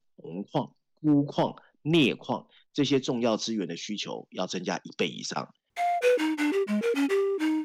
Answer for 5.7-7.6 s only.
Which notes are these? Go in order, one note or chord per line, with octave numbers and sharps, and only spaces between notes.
F5
B4
D#4
D4
G4
G#3
A#4
C#4
G4
D#4